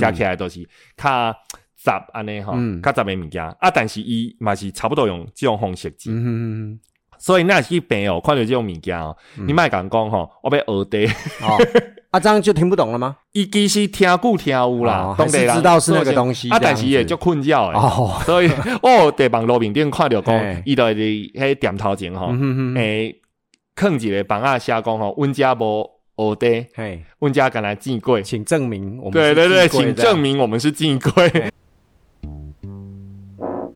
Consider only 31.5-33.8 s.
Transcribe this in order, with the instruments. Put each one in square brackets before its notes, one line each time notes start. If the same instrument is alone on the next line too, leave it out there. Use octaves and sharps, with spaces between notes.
[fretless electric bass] D2
G2
[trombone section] A#1 F#2 B2